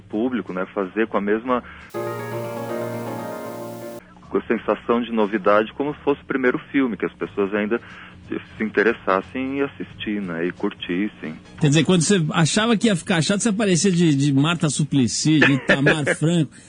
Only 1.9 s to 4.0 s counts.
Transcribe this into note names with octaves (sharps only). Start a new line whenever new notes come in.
A#2 F3 G#4
A#4
C#5
A#2 F3 A#3
A#3
C#4
A#2 F3 D#4
F4
A#3
G#2 F3 C#4
D#4
F4
A#2 F3
A#2 F3